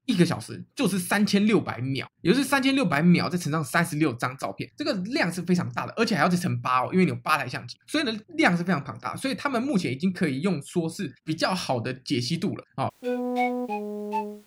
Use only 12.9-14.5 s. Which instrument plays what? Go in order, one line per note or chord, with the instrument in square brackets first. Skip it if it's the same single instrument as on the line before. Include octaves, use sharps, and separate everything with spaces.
[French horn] B3 [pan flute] B4
[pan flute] F#5
[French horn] G#3 [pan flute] G#5
[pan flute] A5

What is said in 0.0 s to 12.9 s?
一个小时就是三千六百秒，也就是三千六百秒再乘上三十六张照片，这个量是非常大的，而且还要再乘八哦，因为你有八台相机，所以呢量是非常庞大。所以他们目前已经可以用说是比较好的解析度了啊。